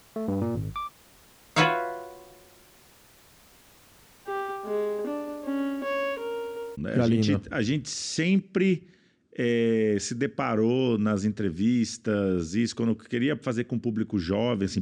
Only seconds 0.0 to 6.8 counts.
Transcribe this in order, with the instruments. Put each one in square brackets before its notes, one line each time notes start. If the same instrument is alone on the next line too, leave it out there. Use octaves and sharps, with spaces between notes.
[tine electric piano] A3
G2
A#2
G#1
D6
[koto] F4 F#4 B4 C#5 E5 F5
[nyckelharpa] G4
G#3
D4
C#4
C#5
A#4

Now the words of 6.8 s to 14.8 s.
Né? A, gente, a gente sempre eh, se deparou nas entrevistas, isso, quando eu queria fazer com o público jovem, assim,